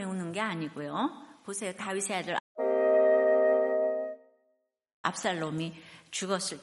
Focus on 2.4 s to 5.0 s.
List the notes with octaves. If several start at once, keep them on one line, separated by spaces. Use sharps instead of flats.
A#3 C4 G4 D#5